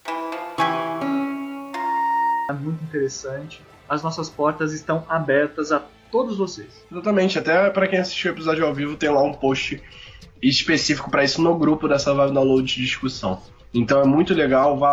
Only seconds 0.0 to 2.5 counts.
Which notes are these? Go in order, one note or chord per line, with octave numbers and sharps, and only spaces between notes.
C3 E3
F3
E3 G4 G#5 C#6
C#4
F4 A#5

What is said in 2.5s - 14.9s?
é muito interessante as nossas portas estão abertas a todos vocês. Exatamente, até para quem assistiu o episódio ao vivo tem lá um post específico para isso no grupo da Survival Download de discussão. Então é muito legal, vá